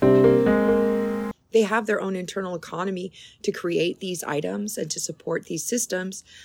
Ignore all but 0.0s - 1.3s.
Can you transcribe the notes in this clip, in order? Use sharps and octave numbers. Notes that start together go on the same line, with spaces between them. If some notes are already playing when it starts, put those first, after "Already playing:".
C3 G3 C4 D4
A#3
G#3
A#3